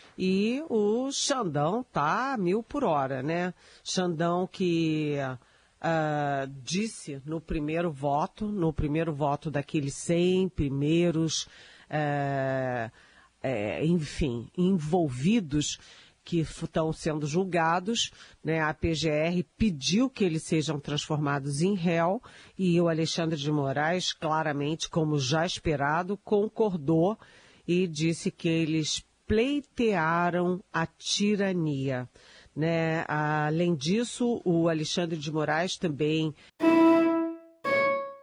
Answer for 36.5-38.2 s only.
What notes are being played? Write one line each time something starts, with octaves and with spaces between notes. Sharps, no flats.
E4
C#5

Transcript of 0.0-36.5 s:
e o Xandão tá a mil por hora, né? Xandão que uh, disse no primeiro voto, no primeiro voto daqueles 100 primeiros, uh, enfim, envolvidos que estão sendo julgados, né, a PGR pediu que eles sejam transformados em réu e o Alexandre de Moraes, claramente, como já esperado, concordou e disse que eles pleitearam a tirania. Né? Além disso, o Alexandre de Moraes também